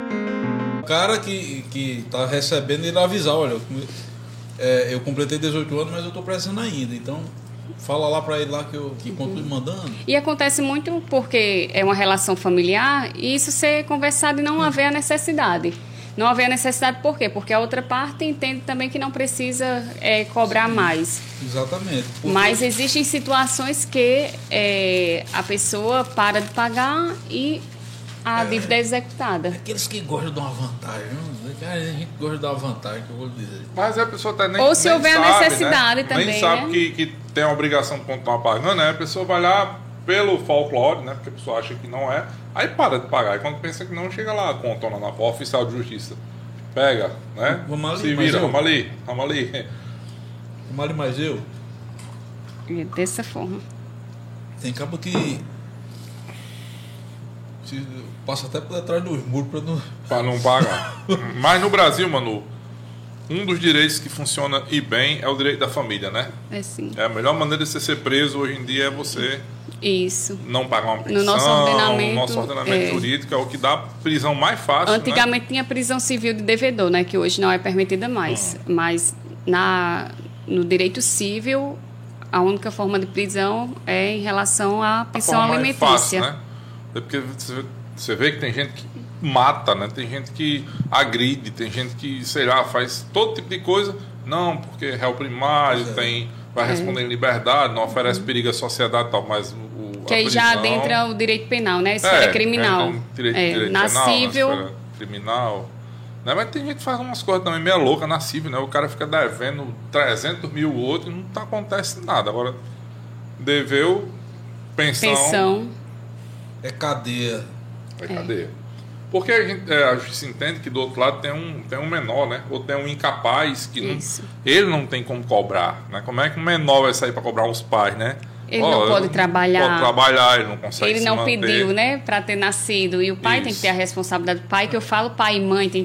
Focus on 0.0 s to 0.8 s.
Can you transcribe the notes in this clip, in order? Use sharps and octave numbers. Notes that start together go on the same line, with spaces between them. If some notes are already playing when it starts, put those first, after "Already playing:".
Already playing: A#3 C4
G#3
C4
B2
C4